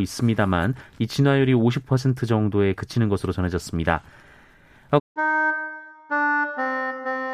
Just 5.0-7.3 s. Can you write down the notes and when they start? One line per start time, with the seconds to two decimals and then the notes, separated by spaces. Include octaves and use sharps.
5.17 D#4
6.11 D4
6.57 C4
7.05 C4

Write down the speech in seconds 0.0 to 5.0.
있습니다만 이 진화율이 50% 정도에 그치는 것으로 전해졌습니다. 어,